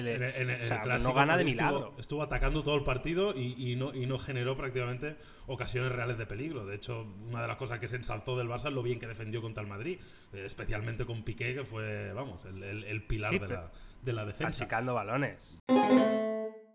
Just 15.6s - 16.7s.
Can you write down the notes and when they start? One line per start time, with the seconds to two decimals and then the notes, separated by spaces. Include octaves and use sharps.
15.69 C4
15.76 G#4
15.83 G#3
15.90 C4
15.97 A3